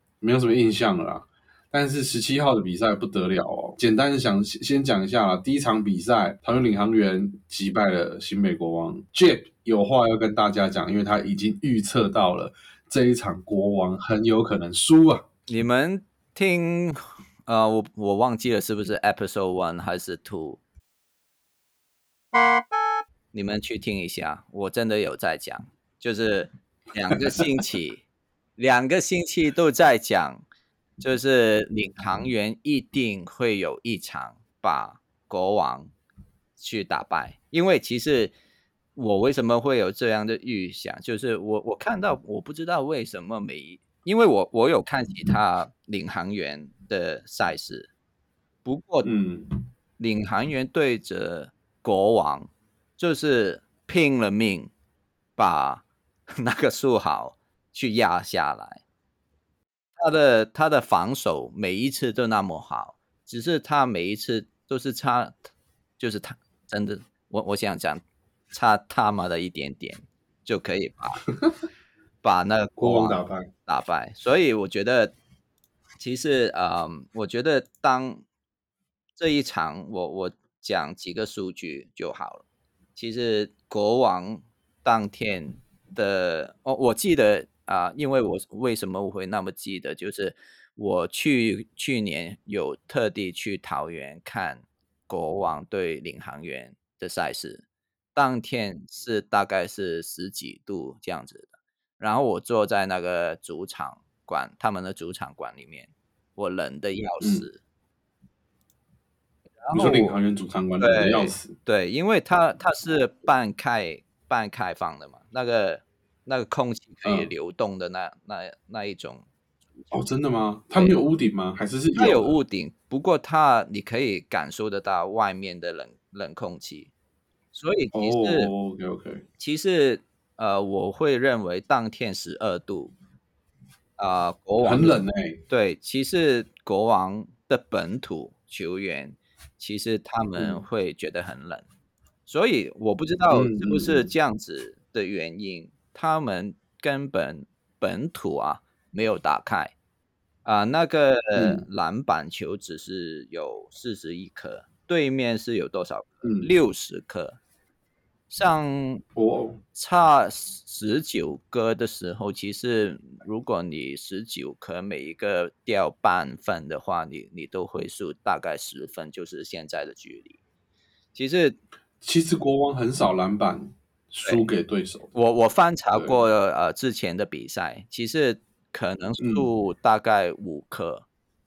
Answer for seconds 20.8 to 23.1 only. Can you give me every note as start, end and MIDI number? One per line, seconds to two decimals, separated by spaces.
22.34 22.58 58
22.34 22.58 78
22.34 22.58 83
22.34 22.58 84
22.72 23.00 69
22.72 23.00 80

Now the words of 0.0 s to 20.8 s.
没有什么印象了啦。但是十七号的比赛不得了哦，简单的想先讲一下啦第一场比赛，桃园领航员击败了新北国王，Jip 有话要跟大家讲，因为他已经预测到了 这一场国王很有可能输啊。你们听，呃，我我忘记了是不是 Episode One 还是 Two，